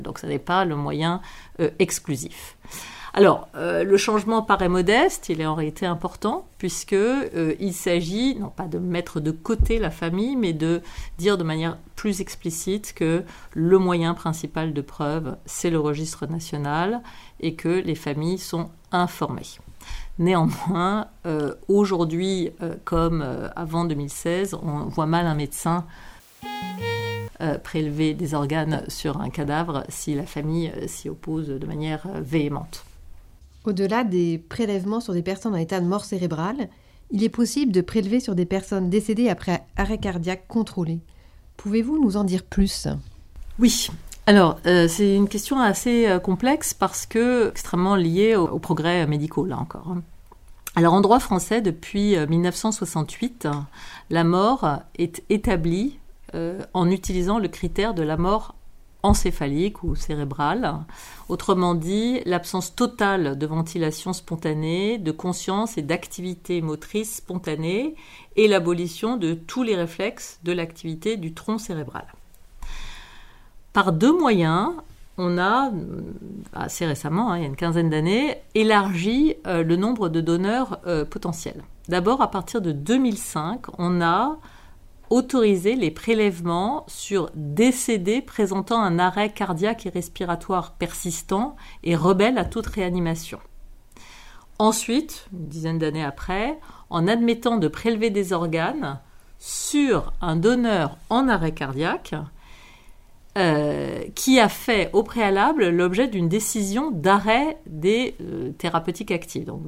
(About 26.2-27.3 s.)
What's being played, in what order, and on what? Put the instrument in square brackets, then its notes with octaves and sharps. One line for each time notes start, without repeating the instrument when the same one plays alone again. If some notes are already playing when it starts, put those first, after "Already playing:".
[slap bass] B3 [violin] G#4
[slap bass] F#3
[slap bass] G#2 [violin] A#4
[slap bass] G#2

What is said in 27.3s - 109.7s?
prélever des organes sur un cadavre si la famille s'y oppose de manière véhémente. Au-delà des prélèvements sur des personnes en état de mort cérébrale, il est possible de prélever sur des personnes décédées après arrêt cardiaque contrôlé. Pouvez-vous nous en dire plus? Oui. Alors, euh, c'est une question assez euh, complexe parce que extrêmement liée aux au progrès médicaux, là encore. Hein. Alors, en droit français, depuis 1968, euh, la mort est établie en utilisant le critère de la mort encéphalique ou cérébrale. Autrement dit, l'absence totale de ventilation spontanée, de conscience et d'activité motrice spontanée et l'abolition de tous les réflexes de l'activité du tronc cérébral. Par deux moyens, on a, assez récemment, hein, il y a une quinzaine d'années, élargi euh, le nombre de donneurs euh, potentiels. D'abord, à partir de 2005, on a autoriser les prélèvements sur décédés présentant un arrêt cardiaque et respiratoire persistant et rebelle à toute réanimation. Ensuite, une dizaine d'années après, en admettant de prélever des organes sur un donneur en arrêt cardiaque euh, qui a fait au préalable l'objet d'une décision d'arrêt des euh, thérapeutiques actives, donc